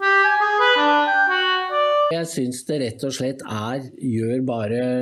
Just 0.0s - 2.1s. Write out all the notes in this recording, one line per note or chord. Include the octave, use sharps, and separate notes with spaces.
G4
G#5
G#4
B4
D4
G5
F#4
D5